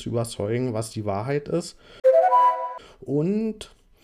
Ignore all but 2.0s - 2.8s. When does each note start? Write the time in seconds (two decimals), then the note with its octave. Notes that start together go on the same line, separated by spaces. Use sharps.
2.04 C5
2.13 E5
2.22 F#5
2.30 B5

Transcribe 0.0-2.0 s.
zu überzeugen, was die Wahrheit ist.